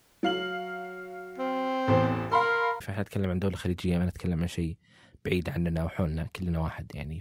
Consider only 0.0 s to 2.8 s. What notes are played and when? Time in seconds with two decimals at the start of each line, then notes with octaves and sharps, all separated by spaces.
0.23 F#3 F5 F#7
1.38 C4
1.88 A1 E2 C5
2.32 A#4 F5 B5 C6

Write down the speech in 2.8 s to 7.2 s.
فإحنا نتكلم عن دولة خليجية ما نتكلم عن شيء بعيد عننا وحولنا كلنا واحد يعني